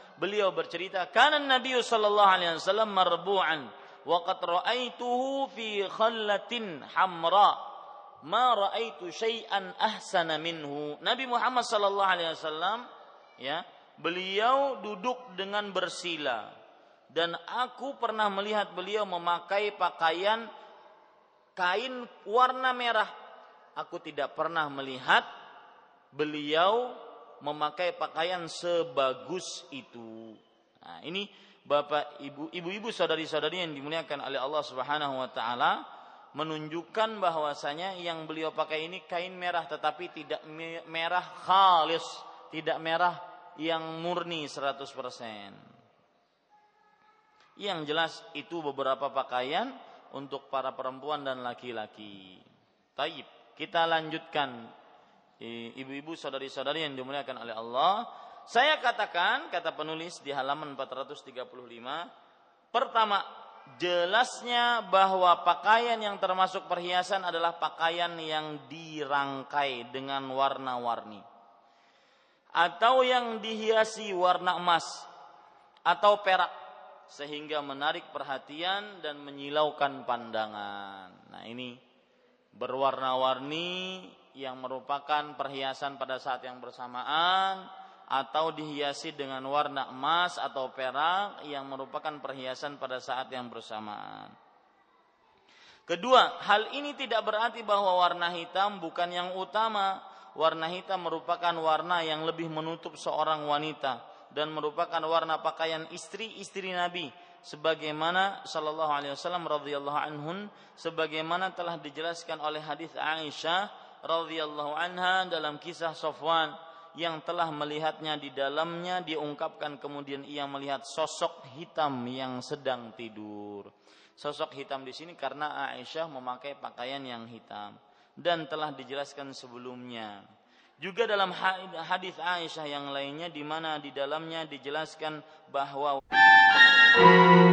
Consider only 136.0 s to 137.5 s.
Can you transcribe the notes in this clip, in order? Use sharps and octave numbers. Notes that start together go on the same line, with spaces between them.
G5 A5 A6
F6 G#6 A#6
F3 F#4 A#4 B5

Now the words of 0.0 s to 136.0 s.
beliau bercerita kana Nabi sallallahu alaihi wasallam marbu'an wa qad ra'aituhu fi khallatin hamra. Ma ra'aitu syai'an ahsana minhu. Nabi Muhammad sallallahu alaihi wasallam ya beliau duduk dengan bersila. Dan aku pernah melihat beliau memakai pakaian kain warna merah. Aku tidak pernah melihat beliau memakai pakaian sebagus itu. Nah ini Bapak, Ibu, ibu-ibu, saudari-saudari yang dimuliakan oleh Allah Subhanahu wa taala menunjukkan bahwasanya yang beliau pakai ini kain merah tetapi tidak merah khalis, tidak merah yang murni 100%. Yang jelas itu beberapa pakaian untuk para perempuan dan laki-laki. Taib, kita lanjutkan ibu-ibu saudari-saudari yang dimuliakan oleh Allah saya katakan, kata penulis di halaman 435, pertama, jelasnya bahwa pakaian yang termasuk perhiasan adalah pakaian yang dirangkai dengan warna-warni. Atau yang dihiasi warna emas atau perak sehingga menarik perhatian dan menyilaukan pandangan. Nah, ini berwarna-warni yang merupakan perhiasan pada saat yang bersamaan atau dihiasi dengan warna emas atau perak yang merupakan perhiasan pada saat yang bersamaan. Kedua, hal ini tidak berarti bahwa warna hitam bukan yang utama. Warna hitam merupakan warna yang lebih menutup seorang wanita dan merupakan warna pakaian istri-istri Nabi sebagaimana sallallahu alaihi wasallam radhiyallahu anhun sebagaimana telah dijelaskan oleh hadis Aisyah radhiyallahu anha dalam kisah Sofwan yang telah melihatnya di dalamnya diungkapkan kemudian ia melihat sosok hitam yang sedang tidur. Sosok hitam di sini karena Aisyah memakai pakaian yang hitam dan telah dijelaskan sebelumnya. Juga dalam hadis Aisyah yang lainnya di mana di dalamnya dijelaskan bahwa